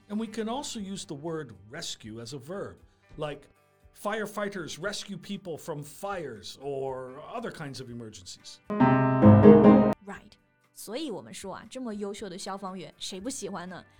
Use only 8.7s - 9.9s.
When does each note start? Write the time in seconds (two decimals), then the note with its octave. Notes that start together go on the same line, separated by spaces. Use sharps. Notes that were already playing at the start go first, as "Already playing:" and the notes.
Already playing: G#3
8.80 C3
9.22 C2 G#2
9.43 D#3 G#3
9.64 G#3 C4 D#4